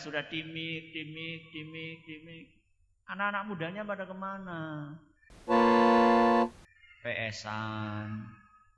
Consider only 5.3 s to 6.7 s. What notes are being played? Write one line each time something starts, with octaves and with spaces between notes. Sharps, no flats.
A#3 F4 B4 C#5 A5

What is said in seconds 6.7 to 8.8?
PS-an.